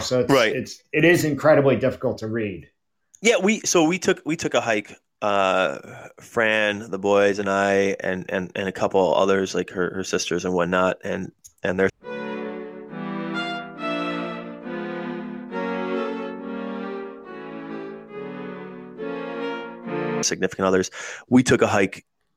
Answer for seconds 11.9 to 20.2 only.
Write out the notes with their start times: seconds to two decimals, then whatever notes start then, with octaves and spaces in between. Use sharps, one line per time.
12.04 D3 F#3 A3 B4
12.91 E3 G3 B3
13.35 F5
13.78 F3 A#3 D4 E5
14.64 F3 G#3 B3
15.50 F#3 A#3 C#4 A#4
15.94 A4
16.37 G3 A#3 C#4
16.81 G4
17.24 E3 A3 C#4 F#4
17.68 G4
18.11 D3 F#3 B3 G#4
18.97 F3 A#3 C#4 A4
19.41 A#4
19.84 D3 F3 A#3